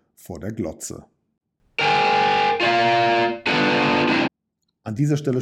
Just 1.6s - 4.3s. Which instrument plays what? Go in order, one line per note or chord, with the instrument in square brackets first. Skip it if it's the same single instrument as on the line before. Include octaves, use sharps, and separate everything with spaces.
[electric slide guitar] A#4 G5 G#5
F4 D5 F5
B3 D4 F4 A4 B4 F#5
C4 D4 E4 F#4